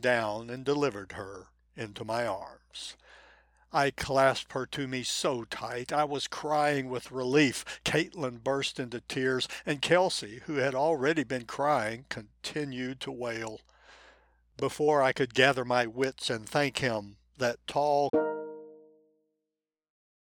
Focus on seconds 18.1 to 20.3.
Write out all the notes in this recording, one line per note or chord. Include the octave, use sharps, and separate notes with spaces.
D#4 A#4